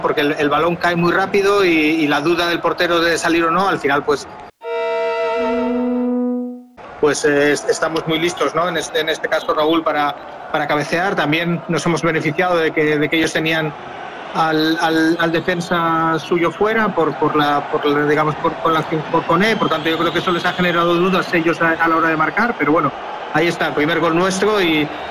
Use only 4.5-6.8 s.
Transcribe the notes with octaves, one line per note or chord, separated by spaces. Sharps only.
A#4 E5
B3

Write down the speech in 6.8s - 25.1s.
pues eh, est- estamos muy listos, ¿no? En este, en este caso Raúl para, para cabecear, también nos hemos beneficiado de que, de que ellos tenían al, al, defensa suyo fuera por, por la, por digamos por, por la por Coné, por tanto yo creo que eso les ha generado dudas ellos a la hora de marcar, pero bueno, ahí está, el primer gol nuestro y,